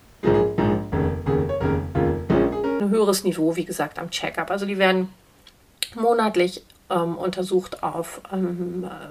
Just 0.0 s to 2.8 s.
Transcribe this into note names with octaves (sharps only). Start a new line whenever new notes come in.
A#1 G#2 F3 G#3 G#4
G#4
A#1 G#2 F3 G#3
F1 D#2 C#3
F1 D#2 C#3 G#4
C#5
F1 D#2 C#3 A#4
F1 D#2 C#3 F4
A#1 A#2 F3 G#3 C#4 G#4
G#4
C#4 A#4